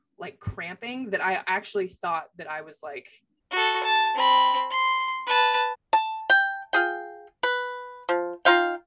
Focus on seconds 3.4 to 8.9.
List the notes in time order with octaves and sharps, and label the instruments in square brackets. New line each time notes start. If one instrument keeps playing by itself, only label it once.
[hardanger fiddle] F#4 A4
A5
C4 B5
C6
B4 A5
[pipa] A5
G5
F4 G#4 G5
B4
F3
D#4 F4 F5 G5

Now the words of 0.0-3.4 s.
like cramping that I actually thought that I was like,